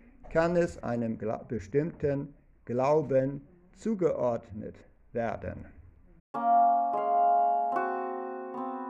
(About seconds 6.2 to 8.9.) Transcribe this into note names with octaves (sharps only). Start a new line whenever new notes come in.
A#3 C#4
G#3 F5
C4 F#4
B3 C4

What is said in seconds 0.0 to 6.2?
kann es einem bestimmten Glauben zugeordnet werden.